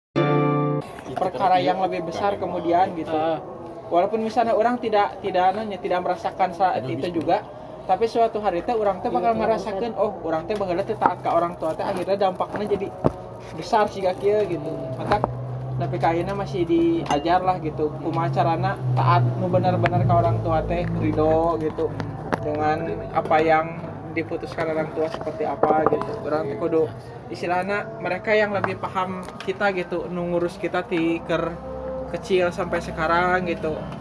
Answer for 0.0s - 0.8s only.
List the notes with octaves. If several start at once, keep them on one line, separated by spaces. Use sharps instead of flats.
D3 F3 C4 D5 F5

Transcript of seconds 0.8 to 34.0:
perkara yang lebih besar kemudian gitu. Ah. walaupun misalnya orang tidak tidak nanya tidak merasakan saat itu juga tapi suatu hari teh orang teh bakal merasakan oh orang teh bakal teh taat ke orang tua teh akhirnya dampaknya jadi besar sih kieu gitu. Maka tapi kayaknya masih diajar lah gitu kumaha carana taat nu benar-benar ke orang tua teh ridho gitu dengan apa yang diputuskan orang tua seperti apa gitu. Orang kudu istilahnya mereka yang lebih paham kita gitu ngurus kita ti ker kecil sampai sekarang gitu.